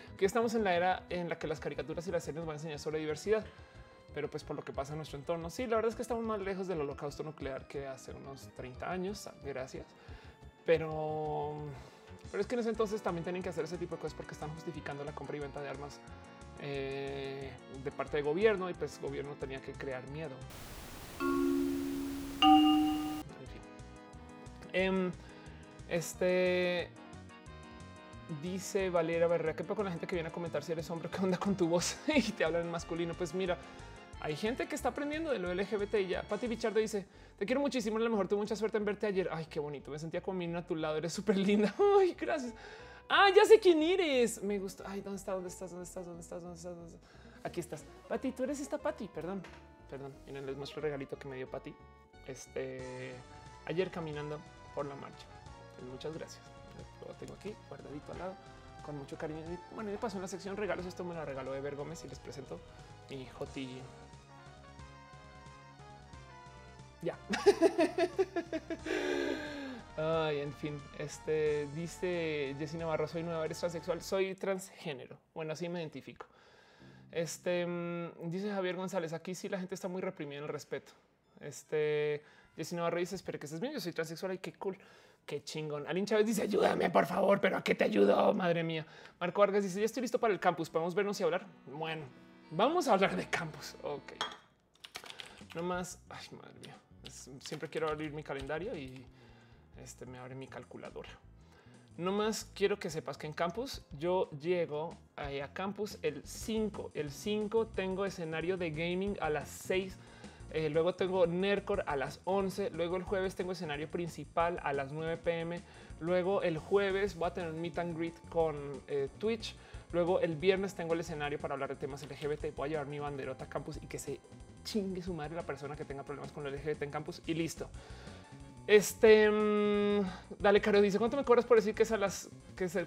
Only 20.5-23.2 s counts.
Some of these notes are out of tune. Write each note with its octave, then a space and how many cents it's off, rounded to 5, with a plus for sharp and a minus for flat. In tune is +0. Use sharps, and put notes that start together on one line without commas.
C#4 +0 F4 +0
D#4 -40 G5 -45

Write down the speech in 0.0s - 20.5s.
que estamos en la era en la que las caricaturas y las series van a enseñar sobre diversidad pero pues por lo que pasa en nuestro entorno. Sí, la verdad es que estamos más lejos del holocausto nuclear que hace unos 30 años. Gracias. Pero, pero es que en ese entonces también tienen que hacer ese tipo de cosas porque están justificando la compra y venta de armas eh, de parte del gobierno y pues gobierno tenía que crear miedo.